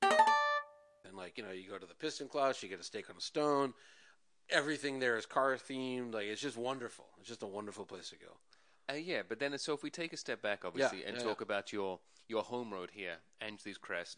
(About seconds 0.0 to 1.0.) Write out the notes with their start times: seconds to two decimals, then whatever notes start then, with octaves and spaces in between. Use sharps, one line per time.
0.02 G4
0.11 D#5
0.19 A5
0.27 D5